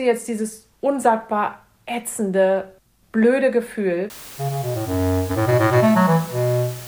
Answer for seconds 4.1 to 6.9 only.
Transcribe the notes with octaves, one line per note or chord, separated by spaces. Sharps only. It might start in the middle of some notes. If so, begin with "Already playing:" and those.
C#3
C#3
B2
A2
F#2
F#2
A2
B2
A2
B2
A3
F#3
E3
B2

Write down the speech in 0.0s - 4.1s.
jetzt dieses unsagbar ätzende, blöde Gefühl,